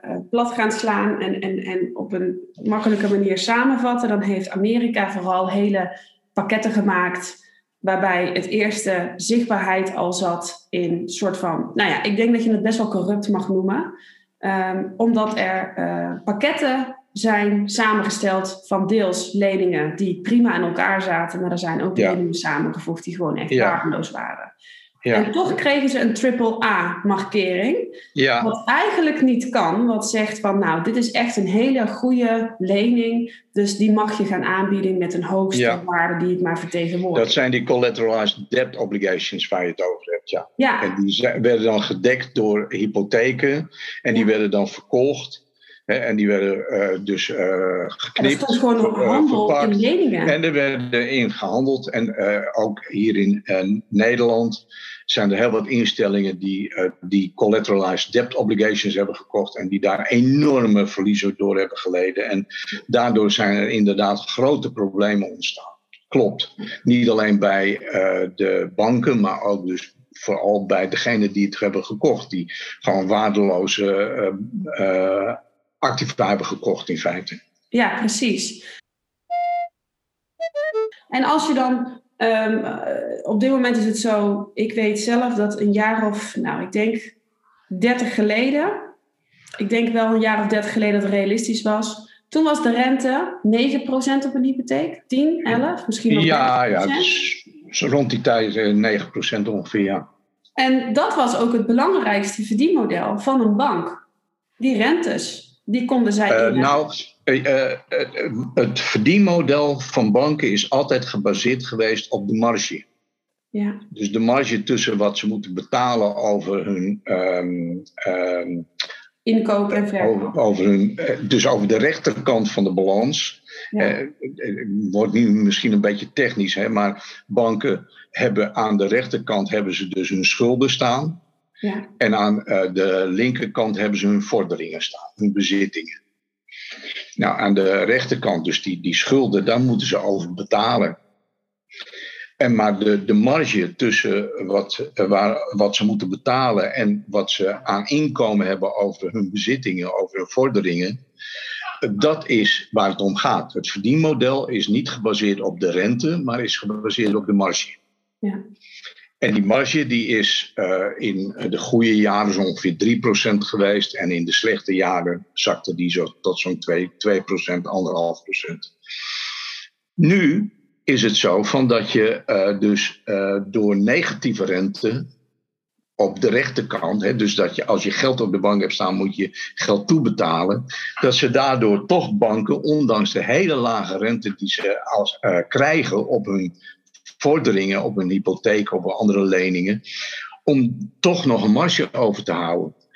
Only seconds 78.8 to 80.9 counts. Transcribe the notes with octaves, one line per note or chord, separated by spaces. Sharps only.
F5
E5
D5
D#5
A4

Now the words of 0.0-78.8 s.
uh, plat gaan slaan en, en, en op een makkelijke manier samenvatten, dan heeft Amerika vooral hele pakketten gemaakt waarbij het eerste zichtbaarheid al zat in soort van, nou ja, ik denk dat je het best wel corrupt mag noemen, um, omdat er uh, pakketten zijn samengesteld van deels leningen die prima in elkaar zaten, maar er zijn ook ja. leningen samengevoegd die gewoon echt ja. waardeloos waren. Ja. En toch kregen ze een triple A-markering. Ja. Wat eigenlijk niet kan. Wat zegt van, nou, dit is echt een hele goede lening. Dus die mag je gaan aanbieden met een hoogste waarde die het maar vertegenwoordigt. Dat zijn die collateralized debt obligations waar je het over hebt, ja. ja. En die werden dan gedekt door hypotheken. En die werden dan verkocht. En die werden uh, dus uh, geknipt. Er gewoon handel in leningen. En er werden in gehandeld. En uh, ook hier in Nederland zijn er heel wat instellingen die, die collateralized debt obligations hebben gekocht en die daar enorme verliezen door hebben geleden. En daardoor zijn er inderdaad grote problemen ontstaan. Klopt. Niet alleen bij de banken, maar ook dus vooral bij degenen die het hebben gekocht, die gewoon waardeloze activa hebben gekocht in feite. Ja, precies.